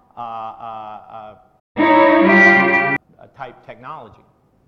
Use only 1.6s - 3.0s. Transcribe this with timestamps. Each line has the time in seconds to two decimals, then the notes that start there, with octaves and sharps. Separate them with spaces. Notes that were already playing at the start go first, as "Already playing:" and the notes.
1.77 D#4 E4 C#5
2.24 G3 F4 G4
2.57 C#3